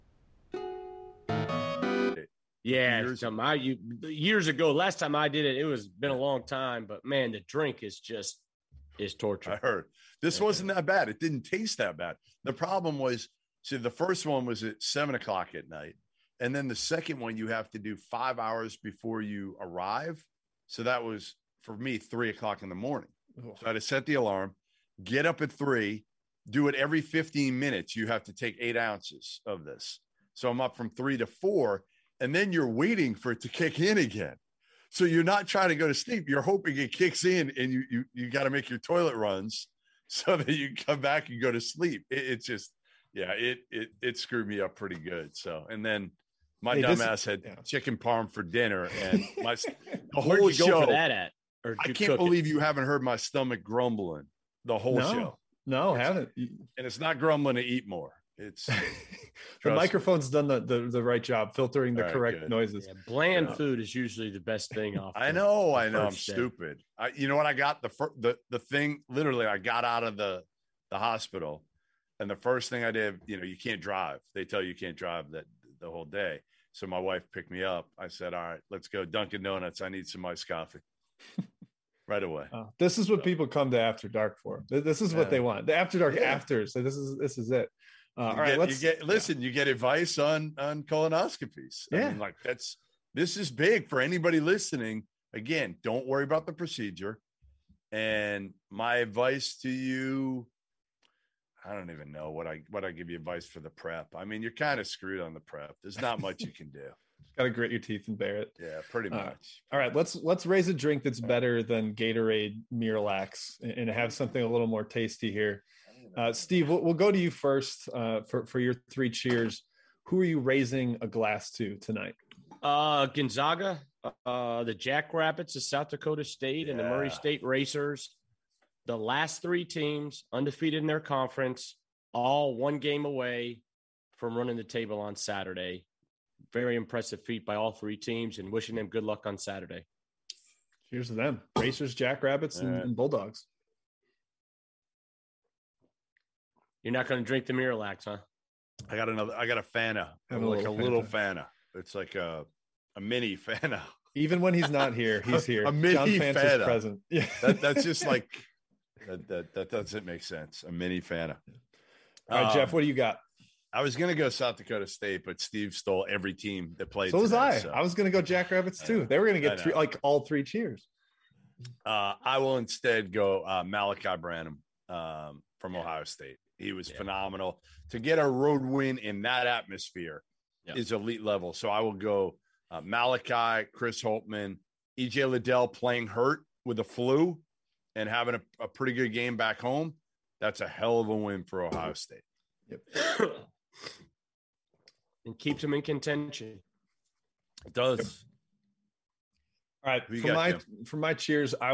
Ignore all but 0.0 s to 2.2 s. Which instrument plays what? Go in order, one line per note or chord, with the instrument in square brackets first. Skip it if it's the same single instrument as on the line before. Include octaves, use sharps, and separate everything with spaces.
[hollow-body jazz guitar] F#4 G#4
[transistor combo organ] A2 D#3 [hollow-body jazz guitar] A4 F5
[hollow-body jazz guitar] E3 B3 [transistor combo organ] C#5 D#5
[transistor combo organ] G3 B3 [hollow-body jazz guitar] C#4 F4 F#4